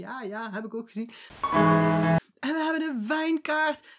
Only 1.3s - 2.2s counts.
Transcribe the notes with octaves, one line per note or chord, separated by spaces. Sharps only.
C#6
G#2 E3 G#3 B5
E3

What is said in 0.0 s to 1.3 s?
Ja, ja, heb ik ook gezien.